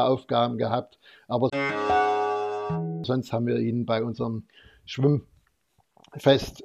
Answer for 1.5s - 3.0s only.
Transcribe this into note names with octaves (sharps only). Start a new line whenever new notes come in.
C#3
G#2
F#5
E3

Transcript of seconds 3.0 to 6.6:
sonst haben wir ihn bei unserem Schwimmfest